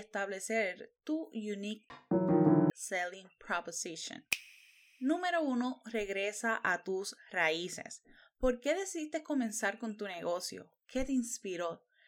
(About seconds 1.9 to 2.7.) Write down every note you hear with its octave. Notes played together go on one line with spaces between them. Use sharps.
E3 F#3
D#3 F3
D3 E3